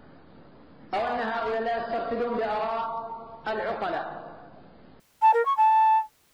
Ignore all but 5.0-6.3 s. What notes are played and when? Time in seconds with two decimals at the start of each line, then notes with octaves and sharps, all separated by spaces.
5.22 A5
5.34 A#4
5.45 C#6
5.57 A5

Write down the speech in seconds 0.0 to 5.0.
أو أن هؤلاء لا يسترشدون بآراء العقلاء